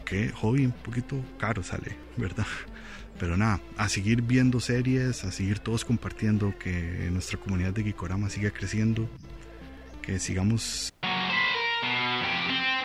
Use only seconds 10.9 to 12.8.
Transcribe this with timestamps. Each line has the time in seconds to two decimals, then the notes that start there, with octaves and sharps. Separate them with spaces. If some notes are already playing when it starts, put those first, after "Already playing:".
11.04 F#3 A#3
11.30 B4 C5
11.54 A#4
11.82 B2
12.21 F2 G4
12.50 C4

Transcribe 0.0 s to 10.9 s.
qué hobby un poquito caro sale, ¿verdad? Pero nada, a seguir viendo series, a seguir todos compartiendo, que nuestra comunidad de Gikorama siga creciendo, sigamos,